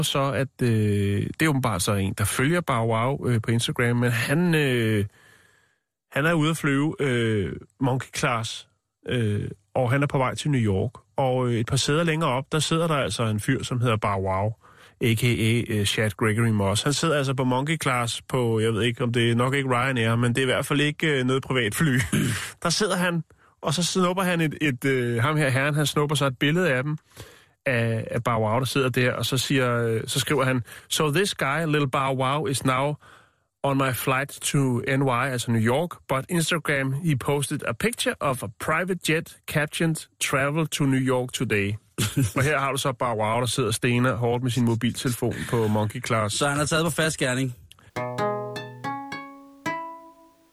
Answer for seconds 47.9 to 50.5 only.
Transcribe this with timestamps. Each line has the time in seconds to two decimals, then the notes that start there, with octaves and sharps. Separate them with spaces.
47.96 B2
48.18 G#3
48.56 A5
48.84 C#4
49.12 C#5
49.66 E4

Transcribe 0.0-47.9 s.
så, at øh, det er åbenbart så en, der følger Bow Wow øh, på Instagram, men han, øh, han er ude at flyve øh, Monkey Class, øh, og han er på vej til New York. Og øh, et par sæder længere op, der sidder der altså en fyr, som hedder Bar Wow, a.k.a. Øh, Chad Gregory Moss. Han sidder altså på Monkey Class på, jeg ved ikke, om det er nok ikke Ryanair, men det er i hvert fald ikke øh, noget privat fly. der sidder han og så snupper han et, et et ham her herren, han snupper så et billede af dem, af, af Bow Wow, der sidder der, og så, siger, så skriver han, So this guy, little Bow Wow, is now on my flight to NY, altså New York, but Instagram, he posted a picture of a private jet captioned Travel to New York today. og her har du så Bow Wow, der sidder stener hårdt med sin mobiltelefon på Monkey Class. Så han har taget på fast gerning?